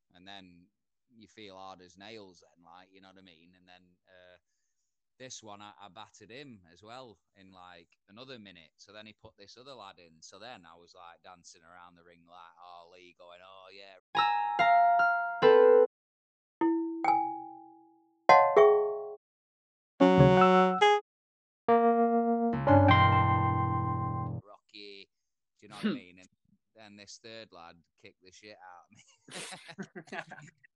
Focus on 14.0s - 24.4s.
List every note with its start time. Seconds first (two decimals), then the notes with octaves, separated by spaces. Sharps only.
14.15 G#5 A#5 E6
14.59 F5 A#5
14.99 F6
15.42 C4 A4 B4
16.61 E4
17.04 G5 G#5
18.29 C#5 D#5 F5 F#5 A5 C6
18.57 G#4 E5 G5 C#6
20.01 F#3 C#4
20.18 D#2 C#3 C#5
20.37 F#5 E6
20.81 G#4
21.68 A#3
22.53 C#2
22.67 G2 C#4 D4 C6 F#6
22.88 E1 A#4 G5 C6
23.12 A5